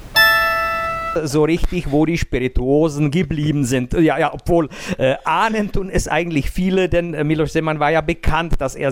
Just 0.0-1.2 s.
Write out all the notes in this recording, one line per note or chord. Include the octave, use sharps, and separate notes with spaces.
E5 A5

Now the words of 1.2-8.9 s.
so richtig, wo die Spirituosen geblieben sind. Ja, ja, obwohl äh, ahnen tun es eigentlich viele, denn äh, Miloš Seemann war ja bekannt, dass er